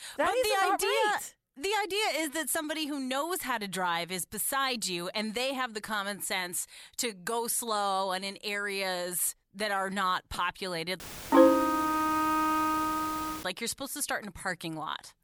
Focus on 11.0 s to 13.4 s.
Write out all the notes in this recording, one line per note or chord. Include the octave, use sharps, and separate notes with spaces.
C#4 D#4 E4 C5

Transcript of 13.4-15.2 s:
Like you're supposed to start in a parking lot.